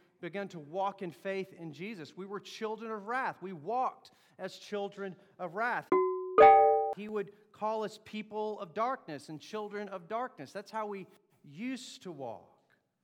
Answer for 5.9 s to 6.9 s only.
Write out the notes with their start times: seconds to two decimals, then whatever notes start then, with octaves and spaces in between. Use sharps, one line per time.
5.92 F#4
6.38 A4 D5 G5